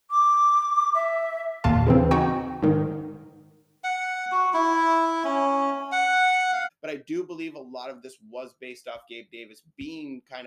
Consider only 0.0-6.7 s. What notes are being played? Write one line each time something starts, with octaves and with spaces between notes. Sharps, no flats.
D6
E5
D#2 A#2 F4 F5 A5
C#3 E3 C4
D#4 F#4 G5
G#2 D#3
F#5
F#4
E4
C#4
F#5
F5